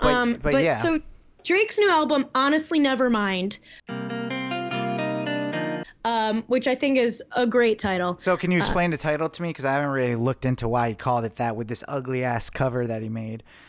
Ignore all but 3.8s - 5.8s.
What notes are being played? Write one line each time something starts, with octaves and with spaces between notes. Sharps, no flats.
C3 G3 A#3
A#3
C4
F4
C3 G3 A#3 F4
D#4
D4
D3 F3 A#3 D#4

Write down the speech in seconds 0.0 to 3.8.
But- um, but but, yeah. so Drake's new album, honestly, never mind,